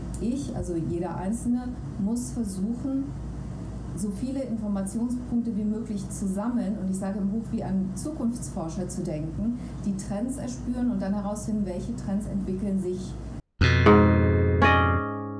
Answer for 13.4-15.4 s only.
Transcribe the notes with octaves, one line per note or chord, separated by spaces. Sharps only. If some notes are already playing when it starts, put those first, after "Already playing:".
F2 B2
G#2
C#4 D5 D#5